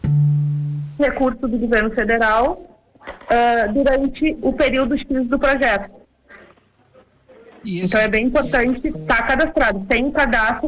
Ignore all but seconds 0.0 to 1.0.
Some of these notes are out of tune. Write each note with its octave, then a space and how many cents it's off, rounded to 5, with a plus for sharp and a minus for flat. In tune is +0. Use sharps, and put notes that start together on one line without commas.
D3 -5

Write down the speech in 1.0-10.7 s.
recurso do governo federal uh, durante o período X do projeto. Esse... Então é bem importante estar tá cadastrado. Sem cadastro